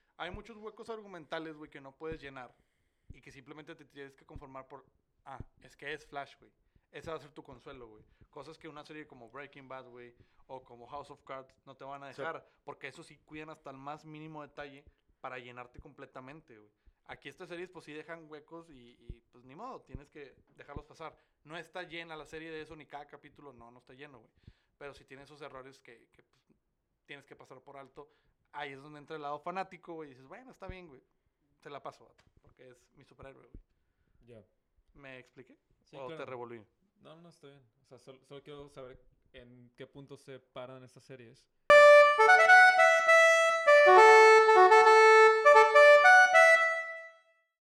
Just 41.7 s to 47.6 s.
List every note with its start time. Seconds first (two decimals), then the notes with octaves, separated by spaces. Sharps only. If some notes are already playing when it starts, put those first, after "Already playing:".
Already playing: D5
42.19 A4
42.28 F#5
42.39 E5
42.48 F#5
42.78 E5
43.08 E5
43.67 D5
43.87 F#4
43.97 A4
44.48 A4
44.56 F#4
44.71 A4
44.85 A4
45.45 D5
45.55 A4
45.75 D5
46.04 F#5
46.34 E5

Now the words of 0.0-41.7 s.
hay muchos huecos argumentales, güey, que no puedes llenar y que simplemente te tienes que conformar por, ah, es que es Flash, güey. Ese va a ser tu consuelo, güey. Cosas que una serie como Breaking Bad, güey, o como House of Cards no te van a sea- dejar, porque eso sí cuidan hasta el más mínimo detalle para llenarte completamente, güey. Aquí estas series pues sí dejan huecos y, y, pues ni modo, tienes que dejarlos pasar. No está llena la serie de eso ni cada capítulo, no, no está lleno, güey. Pero si tiene esos errores que, que, pues, tienes que pasar por alto, ahí es donde entra el lado fanático, güey, y dices, bueno, está bien, güey, te la paso, vato, porque es mi superhéroe, güey. Ya. ¿Me expliqué? Sí, ¿O te revolví? No, no, está bien. O sea, solo, solo quiero saber en qué punto se paran estas series